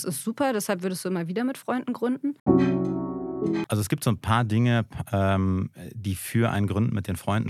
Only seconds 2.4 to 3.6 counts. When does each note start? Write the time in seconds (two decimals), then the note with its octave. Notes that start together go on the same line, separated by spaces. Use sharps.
2.46 C2 C3 F#3 C#4 F#4
3.42 E3 G#3